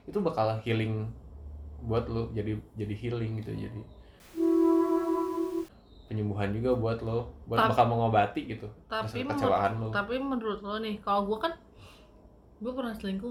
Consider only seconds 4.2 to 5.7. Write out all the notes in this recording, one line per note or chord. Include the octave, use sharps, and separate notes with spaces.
E4 F#4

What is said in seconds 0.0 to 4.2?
itu bakal healing buat lu jadi jadi healing gitu jadi